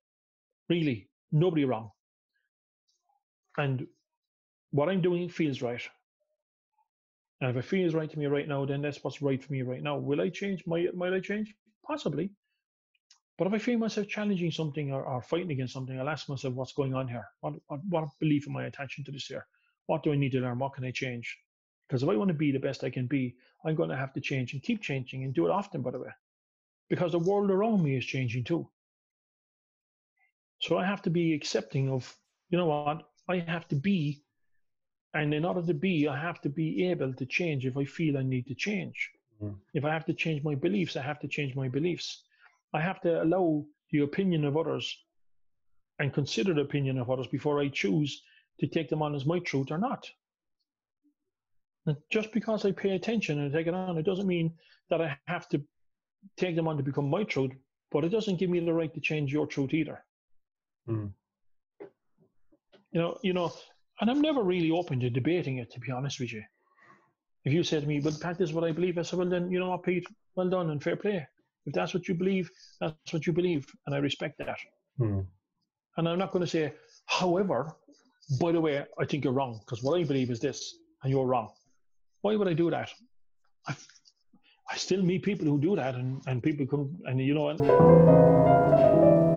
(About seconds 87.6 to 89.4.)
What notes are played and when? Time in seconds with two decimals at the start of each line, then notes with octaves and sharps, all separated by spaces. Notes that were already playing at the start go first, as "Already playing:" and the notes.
Already playing: C#3 A4
87.69 B4
87.80 E2
87.89 C5
88.07 C#3 D#5
88.27 D#5
88.36 C#3
88.46 F5
88.65 G1
88.72 E5
88.84 D#5
88.93 E3
89.02 D5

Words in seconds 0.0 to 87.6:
Really, nobody wrong. And what I'm doing feels right. And if it feels right to me right now, then that's what's right for me right now. Will I change? Might, might I change? Possibly. But if I feel myself challenging something or, or fighting against something, I'll ask myself, what's going on here? What, what, what belief am I attaching to this here? What do I need to learn? What can I change? Because if I want to be the best I can be, I'm going to have to change and keep changing and do it often, by the way, because the world around me is changing too. So I have to be accepting of, you know what, I have to be, and in order to be, I have to be able to change if I feel I need to change. Mm-hmm. If I have to change my beliefs, I have to change my beliefs. I have to allow the opinion of others and consider the opinion of others before I choose to take them on as my truth or not just because I pay attention and take it on, it doesn't mean that I have to take them on to become my truth, but it doesn't give me the right to change your truth either. Mm. You know, you know, and I'm never really open to debating it, to be honest with you. If you say to me, "But Pat, this is what I believe," I said, "Well, then you know what, Pete, well done and fair play. If that's what you believe, that's what you believe, and I respect that." Mm. And I'm not going to say, however, by the way, I think you're wrong because what I believe is this, and you're wrong. Why would I do that? I, I still meet people who do that, and, and people come, and you know, and,